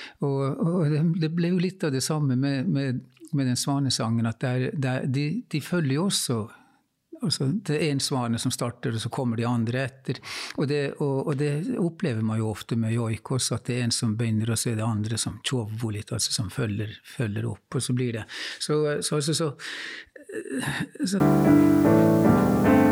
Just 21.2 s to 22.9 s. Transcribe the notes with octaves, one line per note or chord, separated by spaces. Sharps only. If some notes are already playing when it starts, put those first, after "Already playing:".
Already playing: D2 D3 G3 E4
G2 D3 G3 E4
A2 E3 A3 D4
E1 D2 D3 G3 D4
G2 D3 A3 C4